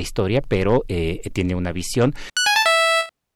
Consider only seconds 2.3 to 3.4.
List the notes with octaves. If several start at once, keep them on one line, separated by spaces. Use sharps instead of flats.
F#6
G#5
A5
E5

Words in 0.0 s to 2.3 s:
historia, pero tiene una visión